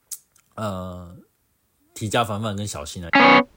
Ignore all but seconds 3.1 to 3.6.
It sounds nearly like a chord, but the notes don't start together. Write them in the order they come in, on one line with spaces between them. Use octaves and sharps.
C#4 B3 C#5